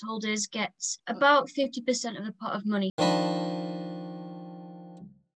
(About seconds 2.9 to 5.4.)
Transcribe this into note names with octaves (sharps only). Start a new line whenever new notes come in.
D#3 F3 D4 D#5 B5